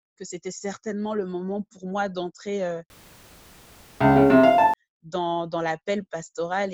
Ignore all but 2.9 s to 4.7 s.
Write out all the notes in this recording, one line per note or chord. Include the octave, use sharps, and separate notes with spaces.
C#2
C#3
C3
F5
A5